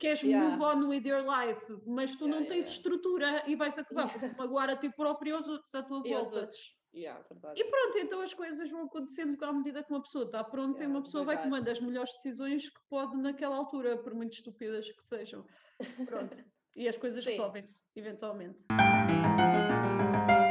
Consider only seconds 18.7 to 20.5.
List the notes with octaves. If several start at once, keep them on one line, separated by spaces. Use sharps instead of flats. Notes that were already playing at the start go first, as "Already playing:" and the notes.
Already playing: A2
G2 G5
G2
E3
G#2
F3 F#5
G#3
A#2
G3
G#2
G#2
G3 F5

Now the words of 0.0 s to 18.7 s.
queres Yeah. move on with your life, mas tu Yeah, não tens estrutura e vais acabar por te magoar a ti próprio e aos outros à tua E volta. outros. Verdade. E pronto, então as coisas vão acontecendo à medida que uma pessoa está pronta e uma pessoa vai devagar. tomando as melhores decisões que pode naquela altura, por muito estúpidas que sejam. Pronto. E as coisas resolvem-se, eventualmente.